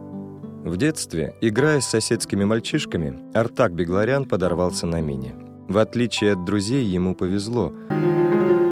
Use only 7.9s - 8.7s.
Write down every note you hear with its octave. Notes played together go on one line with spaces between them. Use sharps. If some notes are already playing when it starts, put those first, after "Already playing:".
Already playing: D#3 F3 F#3 G#3
F3
F3
G#3
F#3
F3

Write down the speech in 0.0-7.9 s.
в детстве, играя с соседскими мальчишками, Артак Бегларян подорвался на мине. В отличие от друзей, ему повезло,